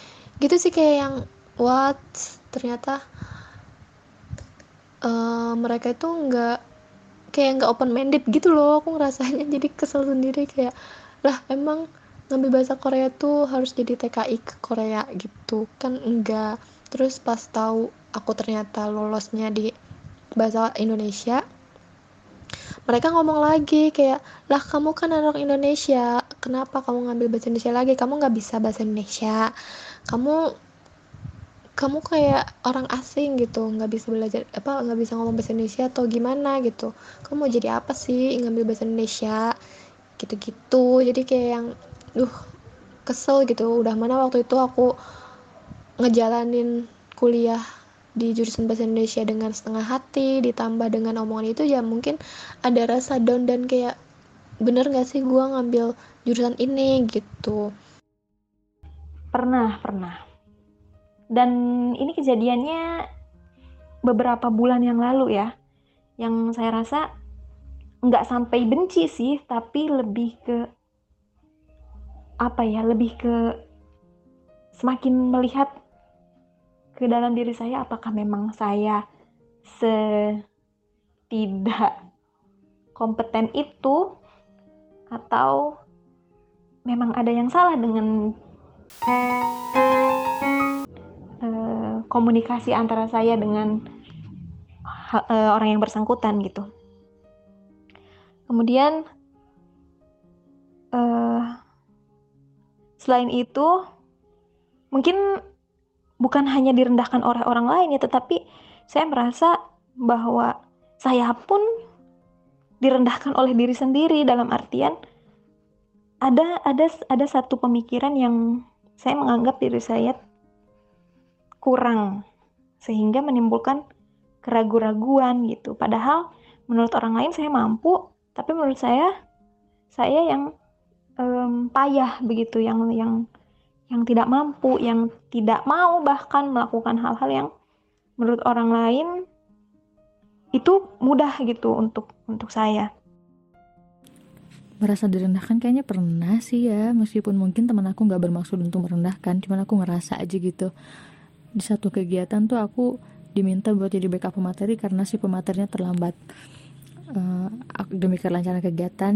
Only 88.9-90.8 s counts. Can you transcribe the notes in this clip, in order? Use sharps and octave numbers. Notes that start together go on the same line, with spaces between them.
A#5
B3 B5
B5
A#5
C4 G#5
G#5
A5
A#5
C#4
D#6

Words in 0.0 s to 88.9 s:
gitu sih kayak yang what? Ternyata uh, mereka itu nggak kayak nggak open minded gitu loh aku ngerasanya. Jadi kesel sendiri kayak lah emang ngambil bahasa Korea tuh harus jadi TKI ke Korea? Gitu. Kan enggak terus pas tahu aku ternyata lolosnya di bahasa Indonesia mereka ngomong lagi kayak lah kamu kan anak Indonesia kenapa kamu ngambil bahasa Indonesia lagi? Kamu nggak bisa bahasa Indonesia. Kamu kamu kayak orang asing gitu nggak bisa belajar apa nggak bisa ngomong bahasa Indonesia atau gimana gitu. Kamu mau jadi apa sih ngambil bahasa Indonesia? Gitu-gitu. Jadi kayak yang duh kesel gitu. Udah mana waktu itu aku ngejalanin kuliah di jurusan bahasa Indonesia dengan setengah hati ditambah dengan omongan itu ya mungkin ada rasa down dan kayak bener gak sih gue ngambil jurusan ini? gitu. Pernah pernah. Dan ini kejadiannya beberapa bulan yang lalu ya. Yang saya rasa nggak sampai benci sih tapi lebih ke apa ya lebih ke semakin melihat ke dalam diri saya apakah memang saya setidak kompeten itu atau memang ada yang salah dengan